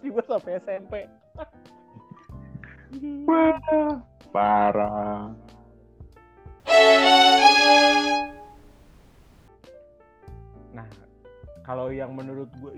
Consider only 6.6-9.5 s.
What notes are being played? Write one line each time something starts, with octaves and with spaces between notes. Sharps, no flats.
C#4 F#4 A4 E5
F#5
D4 G#4 G#5